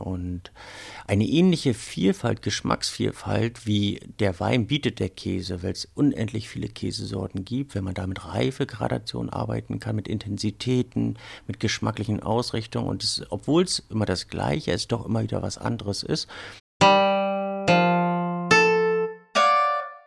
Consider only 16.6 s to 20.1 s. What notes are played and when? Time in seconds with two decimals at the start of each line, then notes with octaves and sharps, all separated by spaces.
16.81 G3
17.68 F3
18.51 A4
19.35 C#5 D5 F5 F#5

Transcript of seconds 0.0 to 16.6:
Und eine ähnliche Vielfalt, Geschmacksvielfalt wie der Wein bietet der Käse, weil es unendlich viele Käsesorten gibt, wenn man da mit Reifegradation arbeiten kann, mit Intensitäten, mit geschmacklichen Ausrichtungen. Und obwohl es immer das Gleiche ist, doch immer wieder was anderes ist